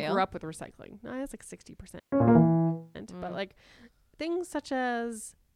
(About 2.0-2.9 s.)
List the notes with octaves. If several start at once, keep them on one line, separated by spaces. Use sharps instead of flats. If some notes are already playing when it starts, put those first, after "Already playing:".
C#4
A#2
A#3
E3